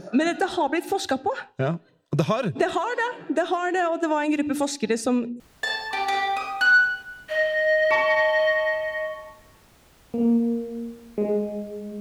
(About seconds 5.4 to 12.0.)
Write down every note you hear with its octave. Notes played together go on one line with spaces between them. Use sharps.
A5
G4
G4
D#6
F#6
D#5
A5 C#6
A#3
G#3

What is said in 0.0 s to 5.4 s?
Men dette har blitt forska på. Ja. Det har! Det har det, det har det, og det var en gruppe forskere som